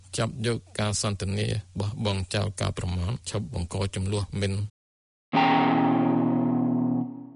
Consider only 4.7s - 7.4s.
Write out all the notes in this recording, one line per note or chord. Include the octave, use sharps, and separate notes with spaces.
B2 E3 C#4 G#4 G5 A#5